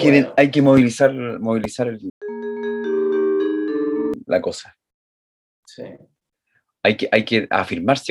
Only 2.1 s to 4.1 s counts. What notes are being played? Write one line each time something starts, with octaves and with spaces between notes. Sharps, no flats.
G#4
A#3
G#4
A#3
G#4
D#4 G4
D#4 G4
D#4 G#4
D4 A4
A#3